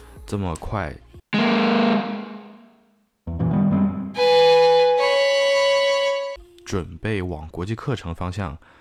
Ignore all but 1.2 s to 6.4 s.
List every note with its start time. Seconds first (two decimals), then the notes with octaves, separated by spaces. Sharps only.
1.34 G#3 A#3
3.27 E2
3.39 F#2 A#2 E3
3.53 D#3 G3 B3
3.71 F#2 G3 G#3 C4
4.16 B4 G#5
4.99 C#5 B5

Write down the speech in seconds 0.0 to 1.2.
这么快